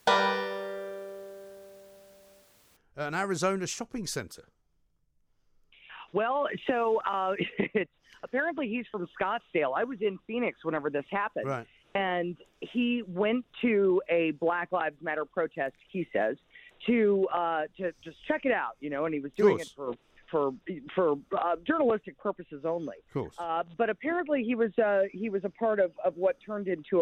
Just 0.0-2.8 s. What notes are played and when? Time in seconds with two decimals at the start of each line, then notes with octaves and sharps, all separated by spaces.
0.07 G3 A#4 B4